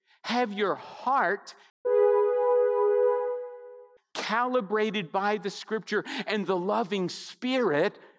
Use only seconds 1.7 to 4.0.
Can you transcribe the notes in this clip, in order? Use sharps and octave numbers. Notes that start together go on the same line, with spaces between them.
G#4 B4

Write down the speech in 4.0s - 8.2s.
calibrated by the scripture and the loving spirit